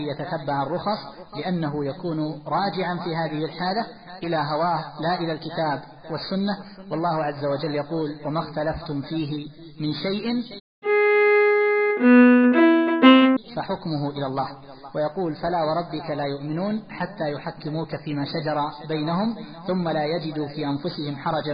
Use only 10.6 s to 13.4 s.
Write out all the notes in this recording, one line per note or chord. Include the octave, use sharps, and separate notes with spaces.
G#4
B3
E4
C4